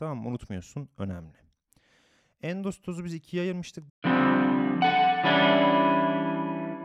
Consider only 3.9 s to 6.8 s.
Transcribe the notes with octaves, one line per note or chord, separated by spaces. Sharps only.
D3 F3 G3 C4
A4 F#5
E3 G3 C#4 D4 E4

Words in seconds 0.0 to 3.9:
Tamam mı? Unutmuyorsun. Önemli. Endositozu biz ikiye ayırmıştık.